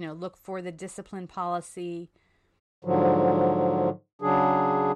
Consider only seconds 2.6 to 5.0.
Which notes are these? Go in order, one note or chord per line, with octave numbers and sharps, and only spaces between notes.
G#2 D3 F3 F#3
C#3 F#3 D4 G#4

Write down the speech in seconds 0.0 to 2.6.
know look for the discipline policy